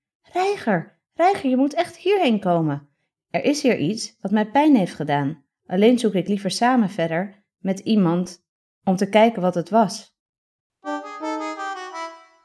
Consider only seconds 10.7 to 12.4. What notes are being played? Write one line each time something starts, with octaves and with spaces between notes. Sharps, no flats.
D4 G4
G#4
D#4 A4
G#4
G4
F#4
E4